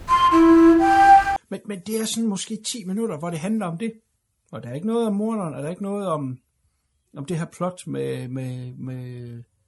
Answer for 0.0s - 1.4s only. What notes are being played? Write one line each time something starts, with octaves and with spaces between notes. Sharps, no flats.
C6
E4
G5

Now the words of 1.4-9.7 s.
Men, men det er sådan måske 10 minutter, hvor det handler om det. Og der er ikke noget om morderen, og der er ikke noget om, om det her plot med, med, med